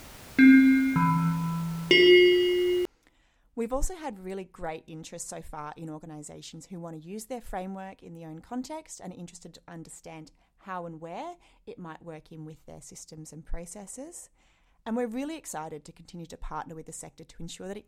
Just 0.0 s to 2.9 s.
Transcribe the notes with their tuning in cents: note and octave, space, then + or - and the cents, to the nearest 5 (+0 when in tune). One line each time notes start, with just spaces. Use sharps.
C4 +25
E3 +15
F4 +45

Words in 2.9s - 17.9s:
We've also had really great interest so far in organisations who want to use their framework in their own context and are interested to understand how and where it might work in with their systems and processes. And we're really excited to continue to partner with the sector to ensure that it